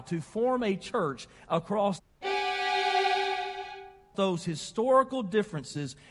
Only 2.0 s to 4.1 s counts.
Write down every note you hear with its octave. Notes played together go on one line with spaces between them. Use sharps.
G4 F#5 G#5